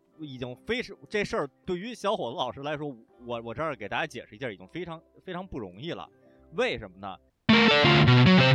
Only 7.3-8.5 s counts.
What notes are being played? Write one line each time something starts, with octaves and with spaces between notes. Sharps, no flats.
A3 A#4
A4 D5
D2 F4
B2
F#3
C3 C5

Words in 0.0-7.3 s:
已经非是这事儿对于小伙子老师来说，我我这儿给大家解释一下，已经非常非常不容易了。为什么呢？